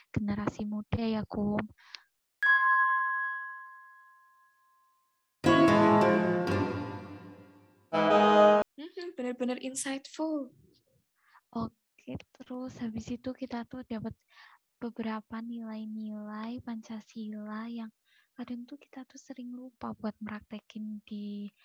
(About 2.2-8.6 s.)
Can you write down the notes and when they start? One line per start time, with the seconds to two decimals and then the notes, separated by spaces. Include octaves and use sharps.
2.43 C6 G#6
5.44 D#3 E4 C#5
5.68 E3 G#3 A5
6.01 F3
6.47 G2 D4
7.93 G#2 E3
8.10 G#3 A#3 D#4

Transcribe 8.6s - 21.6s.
Benar-benar insightful. Oke terus habis itu kita tuh dapat beberapa nilai-nilai Pancasila yang kadang tuh kita tuh sering lupa buat meraktekin di